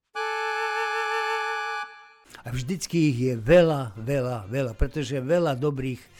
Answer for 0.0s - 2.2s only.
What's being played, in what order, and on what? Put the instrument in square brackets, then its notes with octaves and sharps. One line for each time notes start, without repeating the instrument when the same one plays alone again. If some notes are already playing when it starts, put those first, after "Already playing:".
[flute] A4 [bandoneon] G#5 D6 F#6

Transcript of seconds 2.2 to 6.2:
A vždycky ich je veľa, veľa, veľa, pretože veľa dobrých